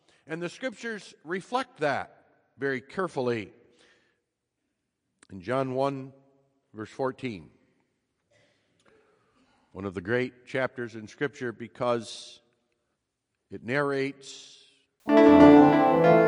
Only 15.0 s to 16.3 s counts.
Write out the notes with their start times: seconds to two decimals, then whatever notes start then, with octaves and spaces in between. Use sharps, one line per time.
15.08 A3 D4
15.17 E4
15.24 F2 D4
15.40 D3 D4
15.56 C4
15.72 C4 E4
15.88 E3
16.04 A3 F4